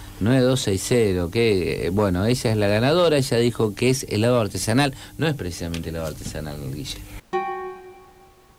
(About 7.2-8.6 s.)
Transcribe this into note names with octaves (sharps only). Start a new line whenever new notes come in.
F#4 G5 G#5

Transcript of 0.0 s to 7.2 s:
9260, que bueno, ella es la ganadora, ella dijo que es helado artesanal, no es precisamente helado artesanal, Guille.